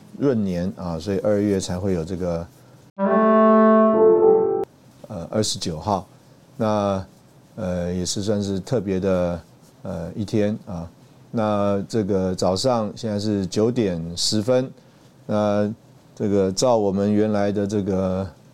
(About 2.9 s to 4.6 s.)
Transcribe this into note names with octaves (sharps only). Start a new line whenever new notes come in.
G3
A3 G4
F4 A4
A4
G4